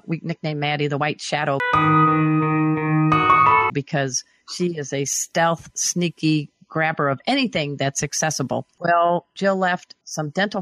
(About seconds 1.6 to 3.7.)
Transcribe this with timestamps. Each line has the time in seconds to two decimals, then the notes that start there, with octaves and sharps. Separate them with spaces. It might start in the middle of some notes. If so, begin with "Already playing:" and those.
Already playing: B4
1.73 D#3 D#6
2.08 D#3
2.42 D#3
2.77 D#3
3.12 F#4 D#6
3.30 C#6
3.46 A4 B5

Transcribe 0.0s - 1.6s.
we nicknamed Maddie the White Shadow